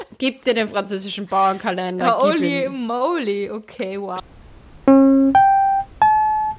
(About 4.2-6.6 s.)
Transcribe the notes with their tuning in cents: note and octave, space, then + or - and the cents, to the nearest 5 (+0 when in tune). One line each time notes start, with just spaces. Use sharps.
C#4 -40
G5 +0
A5 -40